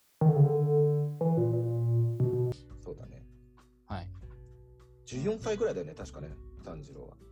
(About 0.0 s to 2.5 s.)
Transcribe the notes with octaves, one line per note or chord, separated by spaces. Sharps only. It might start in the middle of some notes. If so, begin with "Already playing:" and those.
D#3
D3
C#3
D3
E3
A#2
A#2
B2
B2